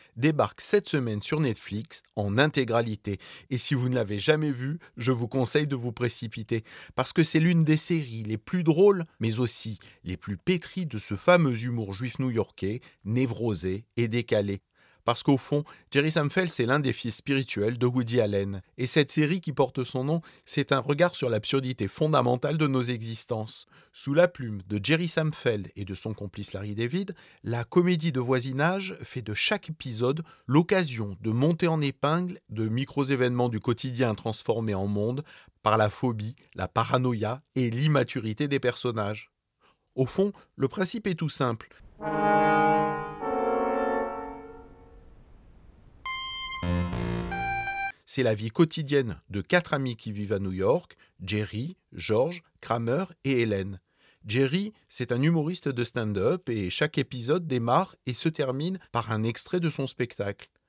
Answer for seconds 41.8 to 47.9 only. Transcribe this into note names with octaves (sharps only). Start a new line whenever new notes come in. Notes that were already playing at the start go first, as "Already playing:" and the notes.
D3 D#3 G#3
A#3 C4 C#4 F#4 A4 A#4
C6
F2
A#1
G5
G5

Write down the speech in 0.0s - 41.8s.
débarque cette semaine sur Netflix en intégralité. Et si vous ne l'avez jamais vue, je vous conseille de vous précipiter, parce que c'est l'une des séries les plus drôles, mais aussi les plus pétries de ce fameux humour juif new-yorkais, névrosé et décalé parce qu'au fond, Jerry Samfeld, c'est l'un des fils spirituels de Woody Allen. Et cette série qui porte son nom, c'est un regard sur l'absurdité fondamentale de nos existences. Sous la plume de Jerry Samfeld et de son complice Larry David, la comédie de voisinage fait de chaque épisode l'occasion de monter en épingle de micro-événements du quotidien transformés en monde par la phobie, la paranoïa et l'immaturité des personnages. Au fond, le principe est tout simple.